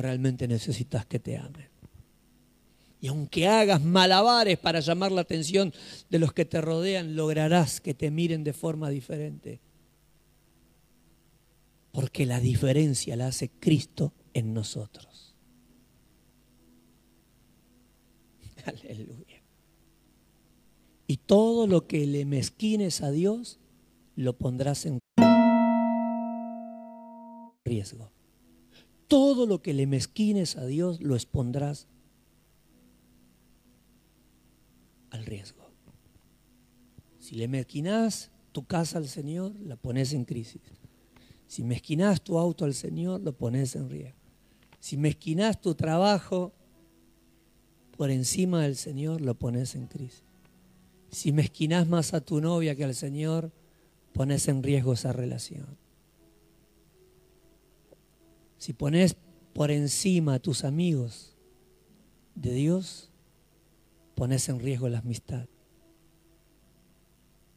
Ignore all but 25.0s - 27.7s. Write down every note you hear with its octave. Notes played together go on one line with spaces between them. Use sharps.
A#3 E5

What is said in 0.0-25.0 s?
realmente necesitas que te amen. Y aunque hagas malabares para llamar la atención de los que te rodean, lograrás que te miren de forma diferente. Porque la diferencia la hace Cristo en nosotros. Aleluya. Y todo lo que le mezquines a Dios, lo pondrás en